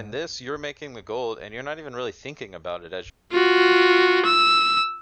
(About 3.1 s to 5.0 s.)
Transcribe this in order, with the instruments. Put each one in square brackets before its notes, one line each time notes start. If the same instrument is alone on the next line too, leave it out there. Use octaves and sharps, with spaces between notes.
[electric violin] F4 F#4
E6